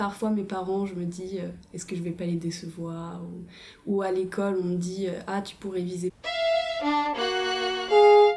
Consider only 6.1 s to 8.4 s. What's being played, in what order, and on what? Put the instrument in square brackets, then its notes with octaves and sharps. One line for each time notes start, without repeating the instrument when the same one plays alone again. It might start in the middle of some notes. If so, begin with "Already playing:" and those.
[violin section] E5 F5
D4
A#3 F#4 F#6
[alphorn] G#4 [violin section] F5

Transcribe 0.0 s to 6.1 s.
parfois, mes parents, je me dis, est-ce que je vais pas les décevoir Ou, ou à l'école, on me dit, ah, tu pourrais viser